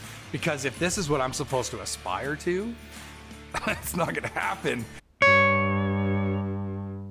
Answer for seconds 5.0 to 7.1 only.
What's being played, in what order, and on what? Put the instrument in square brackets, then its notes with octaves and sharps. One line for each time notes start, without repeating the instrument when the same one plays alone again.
[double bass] G2 [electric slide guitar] C#5